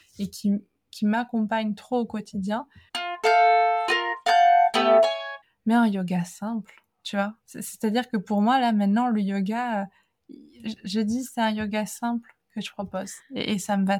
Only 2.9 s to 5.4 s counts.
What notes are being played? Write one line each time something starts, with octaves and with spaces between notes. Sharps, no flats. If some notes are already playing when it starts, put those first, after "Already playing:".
F4
A4 F5 G6
F4 F#4 A#4
F5 F#5 A5 G6
A3 B3 G4
C#5 G#5